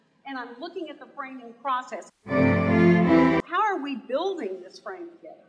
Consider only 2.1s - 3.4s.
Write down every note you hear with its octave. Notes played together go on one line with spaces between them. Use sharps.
G2 C3 F3 A3 C4 D5
F3 A3 F4
E2 E3 G3 C4 E4 G4